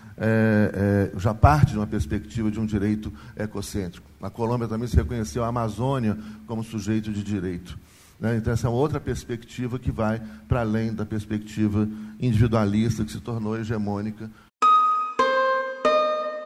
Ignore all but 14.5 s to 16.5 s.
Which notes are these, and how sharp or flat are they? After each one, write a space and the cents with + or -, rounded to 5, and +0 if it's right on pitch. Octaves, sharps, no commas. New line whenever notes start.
D#6 +10
C5 +10
D#5 -25